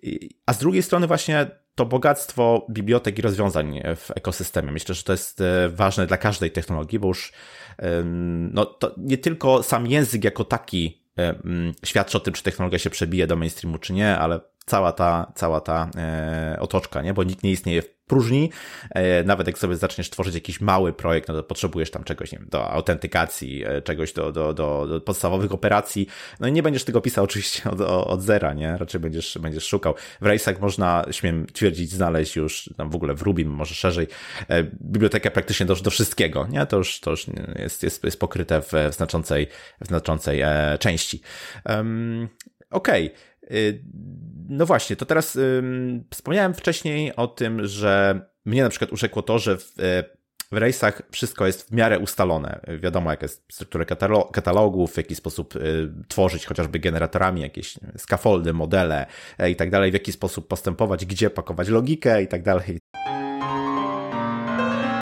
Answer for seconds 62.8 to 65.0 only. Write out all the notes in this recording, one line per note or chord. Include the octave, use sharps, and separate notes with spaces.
G5
C#3 G#5
C#3 C6
A#5
C6
C#6
G3 C6
A#2 A#5
A#1 C6
C5
C#5
C4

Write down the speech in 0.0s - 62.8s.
A z drugiej strony właśnie to bogactwo bibliotek i rozwiązań w ekosystemie. Myślę, że to jest ważne dla każdej technologii, bo już no, to nie tylko sam język jako taki E, świadczy o tym, czy technologia się przebije do mainstreamu, czy nie, ale cała ta, cała ta e, otoczka, nie? Bo nikt nie istnieje w próżni. E, nawet jak sobie zaczniesz tworzyć jakiś mały projekt, no to potrzebujesz tam czegoś, nie wiem, do autentykacji, e, czegoś do, do, do, do podstawowych operacji. No i nie będziesz tego pisał oczywiście od, od zera, nie? Raczej będziesz, będziesz szukał. W Race'ach można, śmiem twierdzić, znaleźć już tam w ogóle w Rubim, może szerzej, e, bibliotekę praktycznie do, do wszystkiego, nie? To już, to już jest, jest, jest pokryte w, w znaczącej, w znaczącej e, części. Um, Okej. Okay. No właśnie, to teraz wspomniałem wcześniej o tym, że mnie na przykład urzekło to, że w, w rejsach wszystko jest w miarę ustalone. Wiadomo, jaka jest struktura katalogów, w jaki sposób y, tworzyć chociażby generatorami jakieś scaffoldy, modele e, i tak dalej, w jaki sposób postępować, gdzie pakować logikę i tak dalej, i